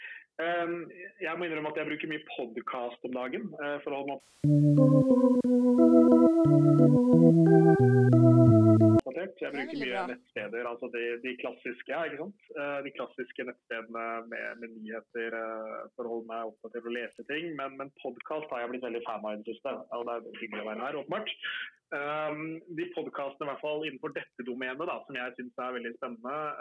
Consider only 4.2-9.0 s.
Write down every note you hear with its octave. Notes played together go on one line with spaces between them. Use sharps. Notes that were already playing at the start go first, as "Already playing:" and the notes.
D3
C4
B3
B3
E4
E4
D3
B3
E3
G4
B2
E4
A2
E4